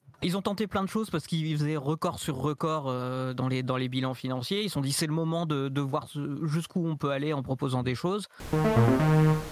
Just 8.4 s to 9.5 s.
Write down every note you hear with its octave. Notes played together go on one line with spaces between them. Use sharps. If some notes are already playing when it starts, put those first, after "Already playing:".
D#3
A3
A#2
C3
D#3